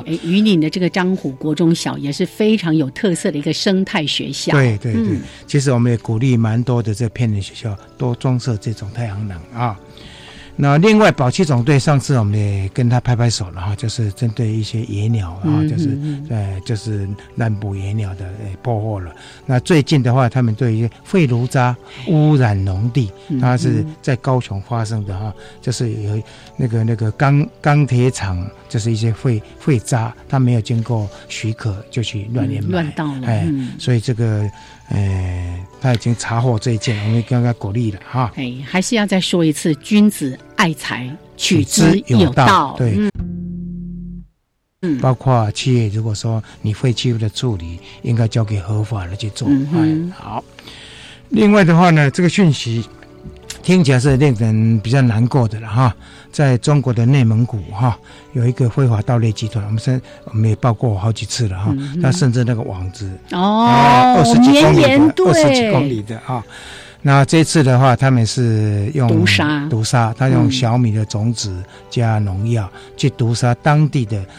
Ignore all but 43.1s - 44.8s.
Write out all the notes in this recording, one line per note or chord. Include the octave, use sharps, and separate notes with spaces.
F#1 F3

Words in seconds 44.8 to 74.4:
包括企业，如果说你废弃物的处理，应该交给合法的去做。嗯，好。另外的话呢，这个讯息听起来是令人比较难过的了哈。在中国的内蒙古哈，有一个非法盗猎集团，我们甚我们也报过好几次了哈。那甚至那个网子哦，二十几公里的，二十几公里的啊。那这次的话，他们是用毒杀，毒杀，他用小米的种子加农药去毒杀当地的，